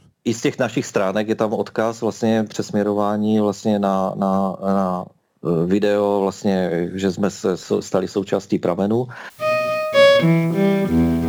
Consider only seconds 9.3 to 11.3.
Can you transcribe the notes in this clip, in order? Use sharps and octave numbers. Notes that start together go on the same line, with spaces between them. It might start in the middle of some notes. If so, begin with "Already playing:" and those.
D#5
C#5
E3
G3
E2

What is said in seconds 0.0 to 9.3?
i z těch našich stránek je tam odkaz vlastně přesměrování vlastně na, na, na video, vlastně, že jsme se stali součástí pramenu